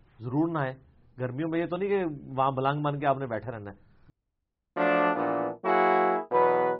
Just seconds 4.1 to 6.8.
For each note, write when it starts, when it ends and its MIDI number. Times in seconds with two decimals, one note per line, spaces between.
4.77 5.11 53
4.77 5.11 54
4.77 5.11 57
4.77 5.11 62
5.15 5.49 34
5.15 5.49 46
5.15 5.49 52
5.15 5.49 59
5.15 5.49 62
5.64 6.17 54
5.64 6.17 58
5.64 6.17 64
5.64 6.17 66
5.64 6.17 68
6.32 6.73 40
6.32 6.73 47
6.32 6.73 54
6.32 6.73 71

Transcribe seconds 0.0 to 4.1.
ضرور نہ آئے گرمیوں میں یہ تو نہیں کہ وہاں بلانگ بن کے آپ نے بیٹھے رہنا ہے۔